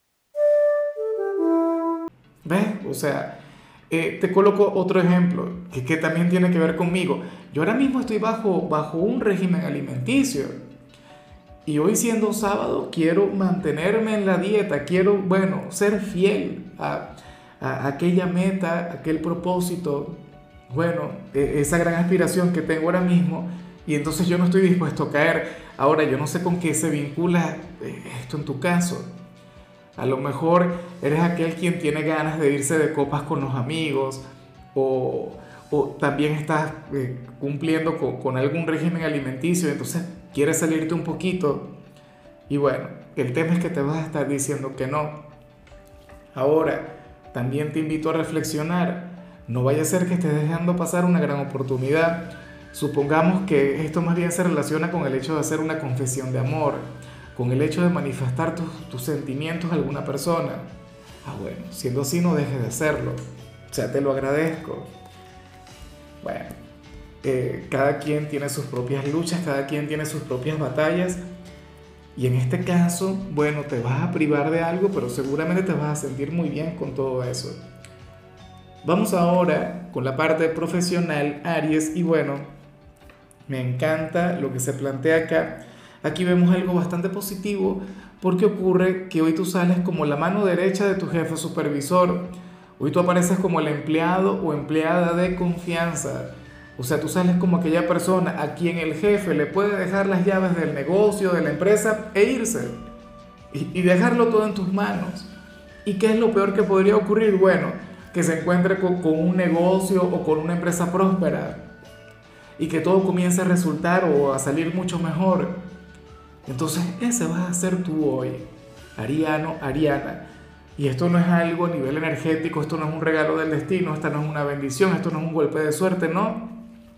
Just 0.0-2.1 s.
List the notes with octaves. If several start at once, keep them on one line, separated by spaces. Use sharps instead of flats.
D5
A4
G4
E4